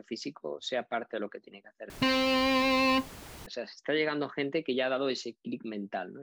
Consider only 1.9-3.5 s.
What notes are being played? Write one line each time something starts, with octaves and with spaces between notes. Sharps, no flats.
C4